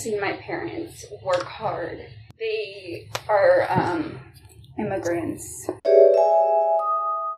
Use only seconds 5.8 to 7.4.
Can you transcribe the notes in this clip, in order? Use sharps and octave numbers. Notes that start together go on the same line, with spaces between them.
G4 G#4 B4 C#5 D5 E5
E5 G#5
D#6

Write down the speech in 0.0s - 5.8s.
seen my parents work hard. They are um, immigrants